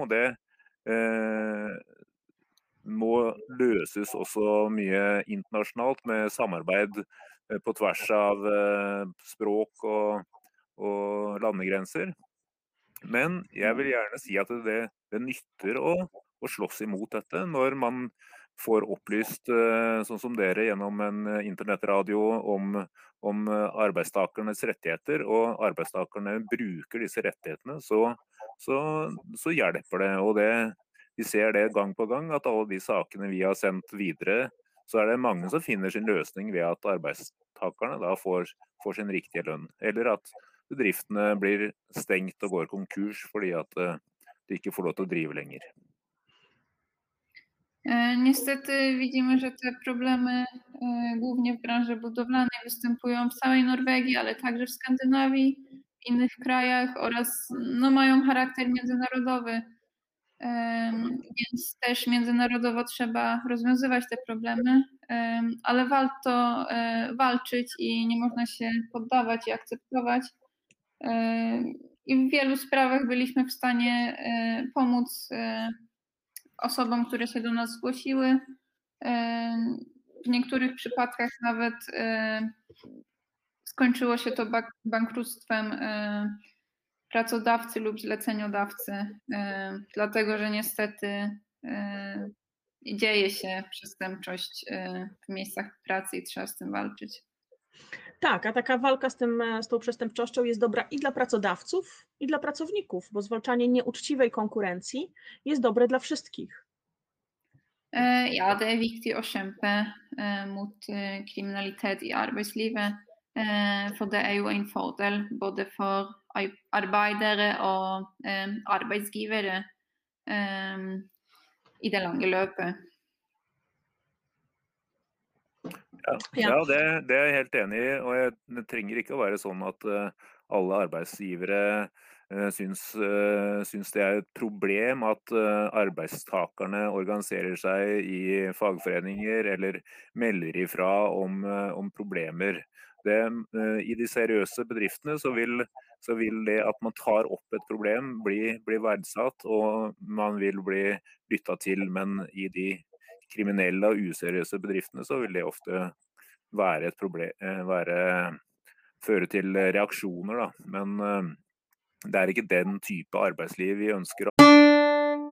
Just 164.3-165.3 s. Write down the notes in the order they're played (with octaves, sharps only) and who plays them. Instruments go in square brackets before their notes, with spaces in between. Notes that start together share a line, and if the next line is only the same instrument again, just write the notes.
[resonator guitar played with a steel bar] D4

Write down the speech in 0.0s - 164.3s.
og det må løses også mye internasjonalt med samarbeid Eh, på tvers av eh, språk og, og landegrenser. Men jeg vil gjerne si at det, det nytter å, å slåss imot dette når man får opplyst, sånn som dere, gjennom en internettradio om, om arbeidstakernes rettigheter, og arbeidstakerne bruker disse rettighetene, så, så, så hjelper det. Og det, vi ser det gang på gang, at alle de sakene vi har sendt videre, så er det mange som finner sin løsning ved at arbeidstakerne da får, får sin riktige lønn. Eller at bedriftene blir stengt og går konkurs fordi at de ikke får lov til å drive lenger. Niestety widzimy, że te problemy głównie w branży budowlanej występują w całej Norwegii, ale także w Skandynawii, w innych krajach oraz no, mają charakter międzynarodowy. Więc też międzynarodowo trzeba rozwiązywać te problemy, ale warto walczyć i nie można się poddawać i akceptować. I w wielu sprawach byliśmy w stanie pomóc osobom, które się do nas zgłosiły. W niektórych przypadkach nawet skończyło się to bankructwem pracodawcy lub zleceniodawcy, dlatego że niestety dzieje się przestępczość w miejscach pracy i trzeba z tym walczyć. Tak, a taka walka z, tym, z tą przestępczością jest dobra i dla pracodawców, i dla pracowników, bo zwalczanie nieuczciwej konkurencji jest dobre dla wszystkich. Ja, det er viktig å kjempe mot kriminalitet i arbeidslivet. For det er jo en fordel både for arbeidere og arbeidsgivere i det lange løpet. Ja, ja det, det, er jeg helt enig i. Og jeg, det trenger ikke å være sånn at uh, alle arbeidsgivere uh, syns, uh, syns, det er et problem at arbeidstakerne organiserer seg i fagforeninger eller melder ifra om, om problemer. Det, I de seriøse bedriftene så vil, så vil, det at man tar opp et problem bli, bli verdsatt og man vil bli lytta til. Men i de kriminelle og useriøse bedriftene, så vil det ofte være et problem eh, være, Føre til reaksjoner, da. Men eh, det er ikke den type arbeidsliv vi ønsker